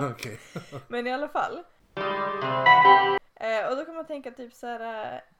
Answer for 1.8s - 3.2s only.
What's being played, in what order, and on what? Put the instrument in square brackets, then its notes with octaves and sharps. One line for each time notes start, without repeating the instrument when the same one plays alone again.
[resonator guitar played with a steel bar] G3 G#3
C3 C4
[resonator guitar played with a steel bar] E3 F#5 [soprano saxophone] B5
[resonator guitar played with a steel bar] C4 [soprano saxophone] G4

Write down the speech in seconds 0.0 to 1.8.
Okej. Men i alla fall.